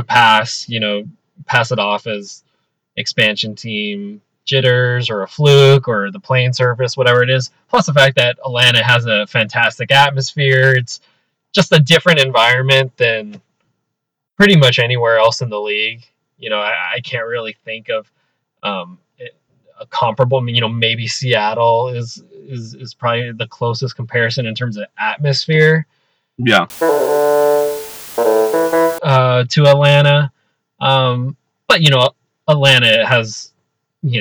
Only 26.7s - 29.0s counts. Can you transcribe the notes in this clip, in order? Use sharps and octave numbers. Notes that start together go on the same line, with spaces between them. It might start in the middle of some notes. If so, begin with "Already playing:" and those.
E3
D3
C3
D3
A#2
A2
E3
E3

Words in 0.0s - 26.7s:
a pass. You know, pass it off as expansion team jitters or a fluke or the playing surface, whatever it is. Plus the fact that Atlanta has a fantastic atmosphere. It's just a different environment than pretty much anywhere else in the league. You know, I, I can't really think of um, a comparable. I mean, You know, maybe Seattle is is is probably the closest comparison in terms of atmosphere. Yeah.